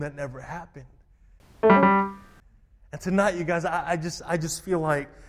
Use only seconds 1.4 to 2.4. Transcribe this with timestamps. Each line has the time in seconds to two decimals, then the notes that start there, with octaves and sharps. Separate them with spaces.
1.63 A3
1.70 G3
1.76 C#4
1.83 G3